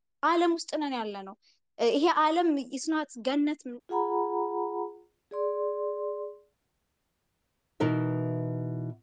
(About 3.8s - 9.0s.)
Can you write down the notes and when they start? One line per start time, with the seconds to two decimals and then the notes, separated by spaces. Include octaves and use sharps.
3.89 F4 G#4 F#5 A#5 B5
5.31 G#4 D5 C6
7.80 B2 E3 D#4 A#4 E5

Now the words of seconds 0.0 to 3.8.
ዓለም ውስጥ ነን ያለነው። ይሄ ዓለም is not ገነት